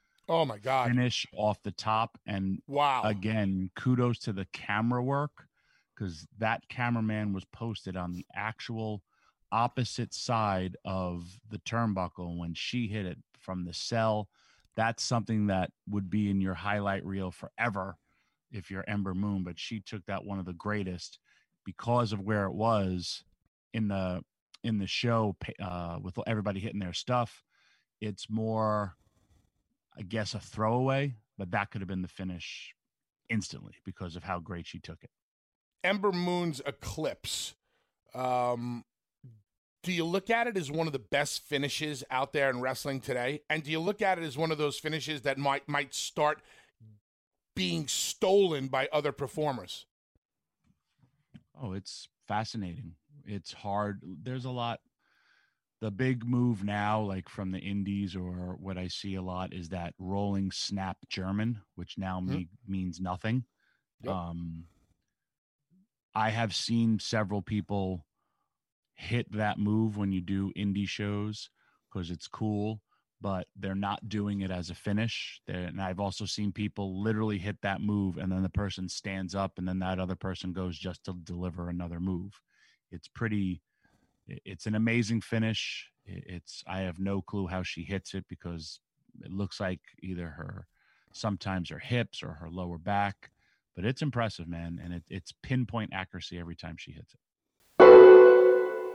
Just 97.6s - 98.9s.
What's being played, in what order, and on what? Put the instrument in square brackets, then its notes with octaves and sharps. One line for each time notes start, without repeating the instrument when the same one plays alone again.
[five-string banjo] F#4 A4 B4 C5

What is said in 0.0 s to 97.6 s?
oh my god finish off the top, and wow, again, kudos to the camera work because that cameraman was posted on the actual opposite side of the turnbuckle when she hit it from the cell. That's something that would be in your highlight reel forever if you're Ember Moon. But she took that one of the greatest because of where it was in the in the show uh, with everybody hitting their stuff. It's more, I guess, a throwaway, but that could have been the finish instantly because of how great she took it. Ember Moon's eclipse um, do you look at it as one of the best finishes out there in wrestling today? And do you look at it as one of those finishes that might might start being stolen by other performers? Oh, it's fascinating. It's hard. There's a lot. The big move now, like from the indies, or what I see a lot, is that rolling snap German, which now mm-hmm. me, means nothing. Yep. Um, I have seen several people hit that move when you do indie shows because it's cool, but they're not doing it as a finish. They're, and I've also seen people literally hit that move and then the person stands up and then that other person goes just to deliver another move. It's pretty, it's an amazing finish. It's, I have no clue how she hits it because it looks like either her, sometimes her hips or her lower back but it's impressive, man, and it, it's pinpoint accuracy every time she hits it.